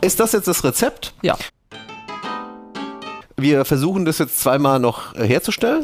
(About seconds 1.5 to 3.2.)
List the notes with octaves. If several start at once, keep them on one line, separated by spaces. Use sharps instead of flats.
A2 G5
A4
E4 G#4
G3 A3 B3 C4 D#4 D#5
A3 C#4 G4 C#5
A4 D#5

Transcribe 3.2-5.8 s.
Wir versuchen das jetzt zweimal noch äh, herzustellen.